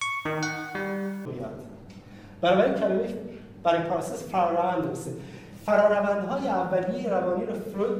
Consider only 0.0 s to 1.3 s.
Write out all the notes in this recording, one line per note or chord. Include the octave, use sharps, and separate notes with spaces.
C#6
D#3
F#5
G3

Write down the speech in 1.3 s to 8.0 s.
بیاد. برای کلمه برای process فراروند درسته. فراروندهای اولیه روانی رو فروید